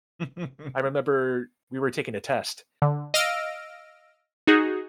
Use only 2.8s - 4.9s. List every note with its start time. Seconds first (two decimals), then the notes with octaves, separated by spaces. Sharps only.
2.82 D3
3.14 D#5 F5 E6 F6 A#6 D7
4.47 D#4 F#4 G#4